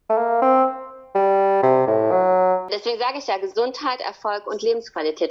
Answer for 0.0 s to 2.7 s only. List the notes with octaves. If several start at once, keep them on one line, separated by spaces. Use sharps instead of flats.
A3
A#3
C4
G3
C3
A2
F#3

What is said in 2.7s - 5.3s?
deswegen sage ich ja Gesundheit, Erfolg und Lebensqualität.